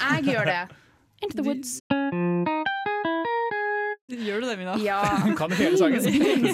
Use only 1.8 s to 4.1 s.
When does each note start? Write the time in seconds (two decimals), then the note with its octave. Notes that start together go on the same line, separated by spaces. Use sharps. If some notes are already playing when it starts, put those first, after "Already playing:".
1.91 C#4
2.12 F3
2.46 D#4
2.66 G5
2.86 G#4
3.05 E4
3.25 A#4
3.51 G#4